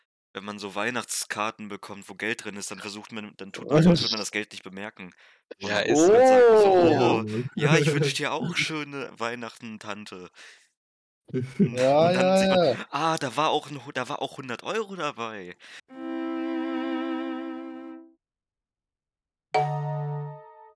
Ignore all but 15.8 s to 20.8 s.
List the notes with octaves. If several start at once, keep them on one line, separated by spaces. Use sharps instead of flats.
C4 E4
D3 A4 D#5 F#5 A#5